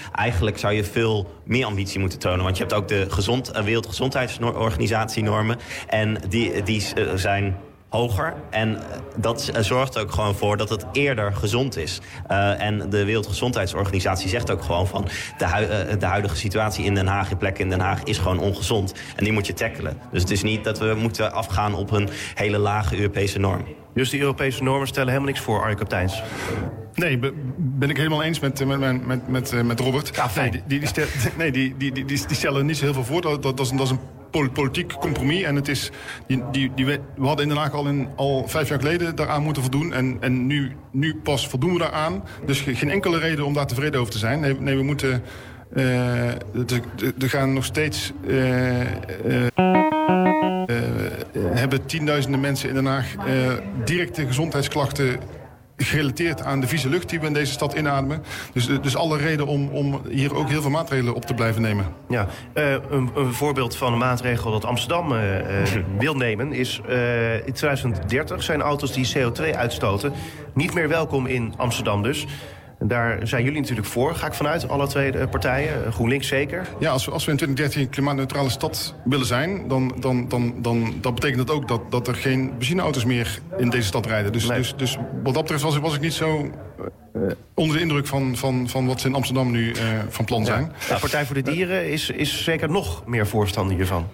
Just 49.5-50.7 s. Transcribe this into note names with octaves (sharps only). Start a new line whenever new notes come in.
F#3
D#4
D#4
F#3
D#4
F#3